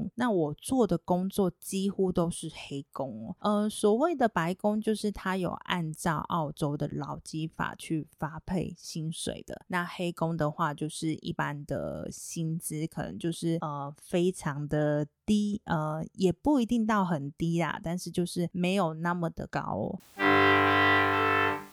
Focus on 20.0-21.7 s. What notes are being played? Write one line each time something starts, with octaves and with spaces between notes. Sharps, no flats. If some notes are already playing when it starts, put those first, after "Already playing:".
G2 D3 G4
G4
A4